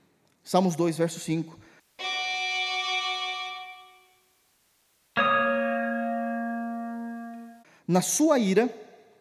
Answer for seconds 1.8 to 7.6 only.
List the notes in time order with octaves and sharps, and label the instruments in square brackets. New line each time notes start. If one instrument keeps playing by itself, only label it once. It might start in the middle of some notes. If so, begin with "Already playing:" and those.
[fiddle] F#4 D6
[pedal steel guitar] A#3 C#5 D#6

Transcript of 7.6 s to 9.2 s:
Na sua ira,